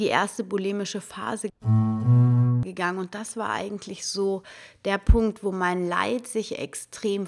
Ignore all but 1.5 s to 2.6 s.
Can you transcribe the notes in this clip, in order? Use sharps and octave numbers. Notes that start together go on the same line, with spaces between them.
A2
B2